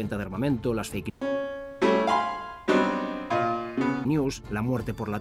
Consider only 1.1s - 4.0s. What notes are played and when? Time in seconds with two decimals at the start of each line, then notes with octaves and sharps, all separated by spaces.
1.21 C#4
1.82 G3 A3 C#4 E4
2.07 F5 G#5 B5 C6
2.68 F#3 G3 B3 C4 D4 D#4
3.30 A#2 F4 D#5
3.77 C#3 B3